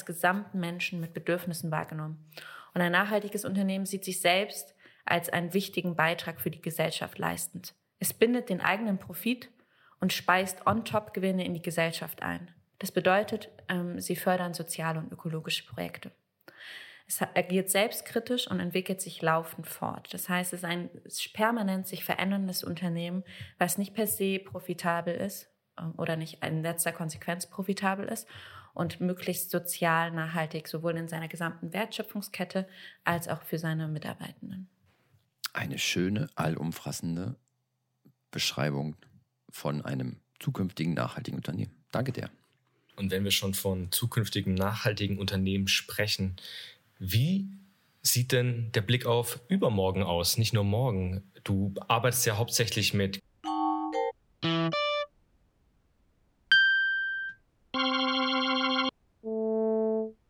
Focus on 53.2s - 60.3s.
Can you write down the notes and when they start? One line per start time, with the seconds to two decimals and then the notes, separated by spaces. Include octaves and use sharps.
53.44 D#4 F#5 G5 A5 C#6
53.93 A#4 C5 G5 A5
54.44 E3
54.73 D5
56.52 G6
57.74 C4 C6 C#6 F6
59.26 A3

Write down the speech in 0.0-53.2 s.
gesamten Menschen mit Bedürfnissen wahrgenommen. Und ein nachhaltiges Unternehmen sieht sich selbst als einen wichtigen Beitrag für die Gesellschaft leistend. Es bindet den eigenen Profit und speist on-top-Gewinne in die Gesellschaft ein. Das bedeutet, ähm, sie fördern soziale und ökologische Projekte. Es agiert selbstkritisch und entwickelt sich laufend fort. Das heißt, es ist ein permanent sich veränderndes Unternehmen, was nicht per se profitabel ist ähm, oder nicht in letzter Konsequenz profitabel ist und möglichst sozial nachhaltig, sowohl in seiner gesamten Wertschöpfungskette als auch für seine Mitarbeitenden. Eine schöne, allumfassende Beschreibung von einem zukünftigen nachhaltigen Unternehmen. Danke dir. Und wenn wir schon von zukünftigen nachhaltigen Unternehmen sprechen, wie sieht denn der Blick auf übermorgen aus? Nicht nur morgen. Du arbeitest ja hauptsächlich mit